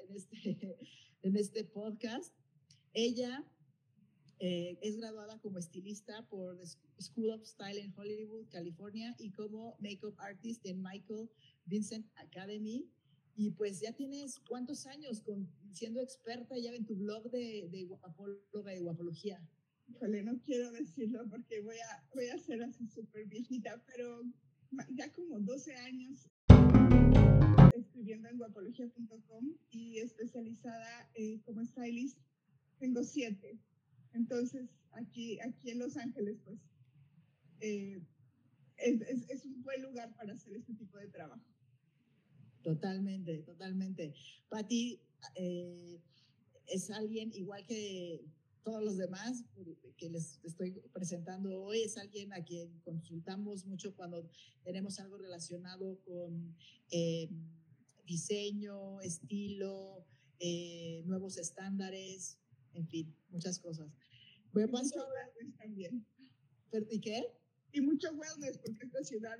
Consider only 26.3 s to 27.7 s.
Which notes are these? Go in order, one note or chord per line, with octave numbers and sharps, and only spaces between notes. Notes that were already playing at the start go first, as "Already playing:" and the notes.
D#2 B2 D3 G3
A#2 G#3 B3 C4
D1 B3
G#1 C#3
G#2
A1 C#3 F3 F#3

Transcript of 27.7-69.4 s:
escribiendo en guapología.com y especializada eh, como stylist, tengo 7. Entonces, aquí, aquí en Los Ángeles, pues, eh, es, un buen lugar para hacer este tipo de trabajo. Totalmente, totalmente. Patti eh, es alguien igual que todos los demás que les estoy presentando hoy, es alguien a quien consultamos mucho cuando tenemos algo relacionado con eh, diseño, estilo, nuevos estándares, en fin, muchas cosas. Voy a pasar wellness también. ¿Y qué? Y mucho wellness, porque esta ciudad